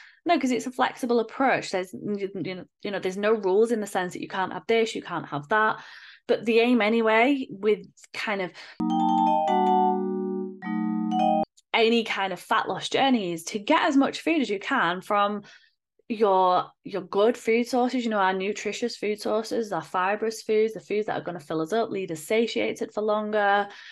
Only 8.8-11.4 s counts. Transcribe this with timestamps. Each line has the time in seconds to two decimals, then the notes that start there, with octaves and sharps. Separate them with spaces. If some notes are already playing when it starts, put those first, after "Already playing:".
Already playing: F#3 A#3 D#4
8.90 G5
9.00 A5
9.09 G5
9.18 A5
9.27 D#5 G5
9.48 G3 A#3 D4 F#4 F#5 A5
9.66 F#5 A5
10.62 F#3 A3 D#4
11.11 F#5
11.19 D#5 G5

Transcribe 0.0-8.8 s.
no, because it's a flexible approach. There's you know, you know, there's no rules in the sense that you can't have this, you can't have that. But the aim anyway, with kind of